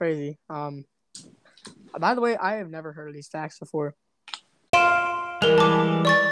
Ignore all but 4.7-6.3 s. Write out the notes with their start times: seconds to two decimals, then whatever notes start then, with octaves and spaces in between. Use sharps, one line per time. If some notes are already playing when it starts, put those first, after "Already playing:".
4.73 F5 C6 D7 E7
5.42 E3 G3 G#3 A#4 F7
5.58 A5 D6
6.05 D5 C#6 A6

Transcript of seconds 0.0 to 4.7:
crazy. Um, by the way, I have never heard of these facts before.